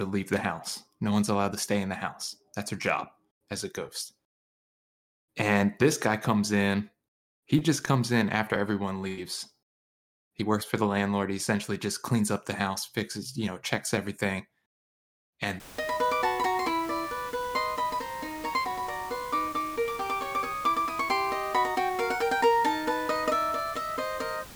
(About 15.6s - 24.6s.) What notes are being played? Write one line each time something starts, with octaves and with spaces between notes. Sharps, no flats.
D#5
B5
B4 B5
D6
F#4 A5
B5
F#4 A#5
C6
E4 B5
D5
B4
B4
D#5 C6
D#5 B5
B5
C5 A#5
D#4
C#5 A#5
C6
F#4 B5
B5
D5 A#5
B4 C6
D#4 D6
D#4 D6
A#4
D6
G4 D6
D6
C#5 C#6
D6
C#5 D#6
E4 D6
D6
E4 D#6
C#6
G4 C6
D#5
F#4 B5
A#5
F#4 G5
A#4 F5
F#5
A#4 G5
G5
A#4 A#5
D#4 A5
B4 A5
D#4 D#5
D#5
D5 E5
D5
D#5 E5
C5 D#5
A#4 D#5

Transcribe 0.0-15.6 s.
to leave the house. No one's allowed to stay in the house. That's her job as a ghost. And this guy comes in. He just comes in after everyone leaves. He works for the landlord. He essentially just cleans up the house fixes you know checks everything and